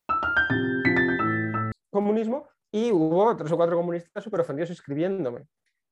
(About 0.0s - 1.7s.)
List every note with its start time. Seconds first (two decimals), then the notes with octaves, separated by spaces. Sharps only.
0.09 E6
0.23 F6
0.37 G6
0.50 C3 F3 A6
0.85 C3 F3 B6
0.96 A6
1.08 G6
1.19 A2 E3 E6
1.54 A2 E6